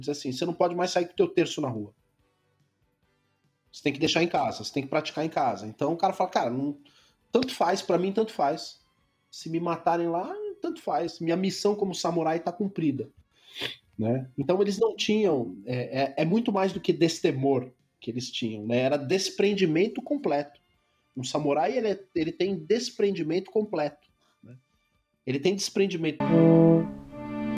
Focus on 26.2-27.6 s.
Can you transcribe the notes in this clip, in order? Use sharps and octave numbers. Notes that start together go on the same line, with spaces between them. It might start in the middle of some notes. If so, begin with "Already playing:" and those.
Already playing: C#3 G#3 D4
E3
B2 A3 D4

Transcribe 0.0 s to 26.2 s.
diz assim: você não pode mais sair com o teu terço na rua. Você tem que deixar em casa, você tem que praticar em casa. Então o cara fala, cara, não, tanto faz, pra mim tanto faz. Se me matarem lá, tanto faz. Minha missão como samurai tá cumprida. Né? Então eles não tinham. É, é, é muito mais do que destemor que eles tinham, né? Era desprendimento completo. Um samurai ele, é- ele tem desprendimento completo. Ele tem desprendimento